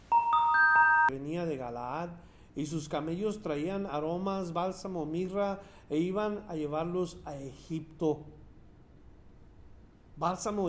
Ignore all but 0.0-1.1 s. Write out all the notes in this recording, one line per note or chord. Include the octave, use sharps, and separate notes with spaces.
A#5
D#6
G6
A#5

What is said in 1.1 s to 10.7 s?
venía de Galaad, y sus camellos traían aromas, bálsamo, mirra, e iban a llevarlos a Egipto bálsamo